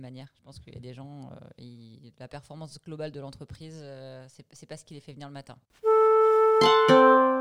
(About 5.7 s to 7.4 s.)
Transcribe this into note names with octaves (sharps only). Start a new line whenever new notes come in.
A4
F#5 A5 C6
C4 D5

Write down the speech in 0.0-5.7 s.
manière. Je pense qu'il y a des gens, euh, la performance globale de l'entreprise, euh, c'est pas ce qui les fait venir le matin.